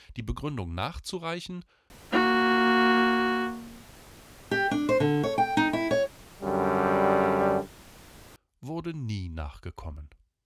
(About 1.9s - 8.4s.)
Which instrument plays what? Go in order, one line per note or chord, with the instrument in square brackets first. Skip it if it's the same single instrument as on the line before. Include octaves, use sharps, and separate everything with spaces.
[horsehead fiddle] A#3 F#4
[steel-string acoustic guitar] G4
D4
C5
D3
C#5
G5
D#4
E4
C#5
[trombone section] F#2 D3 G3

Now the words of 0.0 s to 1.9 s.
die Begründung nachzureichen,